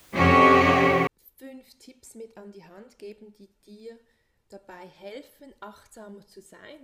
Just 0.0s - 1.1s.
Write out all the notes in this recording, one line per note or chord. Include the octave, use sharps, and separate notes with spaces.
F2 C3 C#4 F#4 G4 C#5